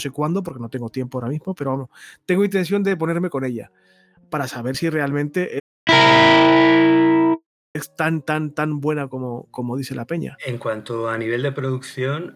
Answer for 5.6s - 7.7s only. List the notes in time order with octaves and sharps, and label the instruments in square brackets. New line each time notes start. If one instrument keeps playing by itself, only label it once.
[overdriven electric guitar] E4 A#4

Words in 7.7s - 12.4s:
es tan, tan, tan buena como, como dice la peña. En cuanto a nivel de producción,